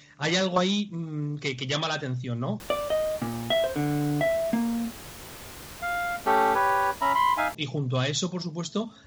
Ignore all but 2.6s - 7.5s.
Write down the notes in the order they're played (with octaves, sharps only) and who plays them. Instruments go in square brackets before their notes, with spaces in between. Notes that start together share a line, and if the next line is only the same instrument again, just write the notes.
[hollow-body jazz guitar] D5
D#5
A#2
E5
C5
D3
E5
A#3
[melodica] F5
A3 C#4 G4 A4
G4 B4 C#5
C#4 E5 A#5 B5
B5 C6
D#4 E5 F5 G#5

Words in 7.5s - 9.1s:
Y junto a eso, por supuesto,